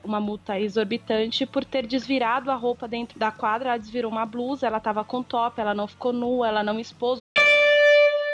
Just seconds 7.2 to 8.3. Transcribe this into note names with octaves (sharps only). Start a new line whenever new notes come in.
D5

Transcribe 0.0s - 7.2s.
uma multa exorbitante, por ter desvirado a roupa dentro da quadra. Ela desvirou uma blusa, ela tava com top, ela não ficou nua, ela não expôs